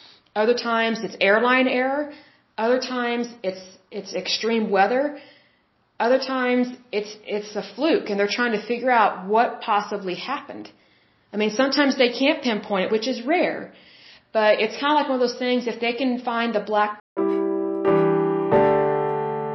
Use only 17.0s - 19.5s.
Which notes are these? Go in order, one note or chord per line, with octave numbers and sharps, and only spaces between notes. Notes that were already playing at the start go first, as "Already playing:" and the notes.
G3 E4 G4
E3 G3 D4 G4
D3 A3 D4 G4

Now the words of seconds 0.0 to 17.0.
other times it's airline error, other times it's it's extreme weather, other times it's it's a fluke and they're trying to figure out what possibly happened. I mean, sometimes they can't pinpoint it, which is rare. But it's kind of like one of those things if they can find the black